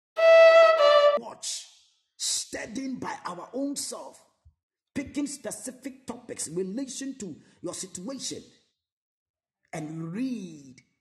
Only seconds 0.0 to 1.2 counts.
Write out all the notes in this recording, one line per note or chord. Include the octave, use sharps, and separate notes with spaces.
E5
D5